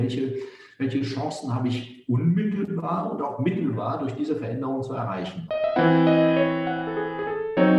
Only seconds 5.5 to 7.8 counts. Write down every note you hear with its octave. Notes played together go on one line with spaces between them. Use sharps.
D#5
E5
E3 C4 E4 F#5
D#5
C#5
F#5
A4
G#4
G#4
A4
F#3 C4 D#4 C#5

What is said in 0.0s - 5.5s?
Welche, welche Chancen habe ich unmittelbar und auch mittelbar durch diese Veränderung zu erreichen?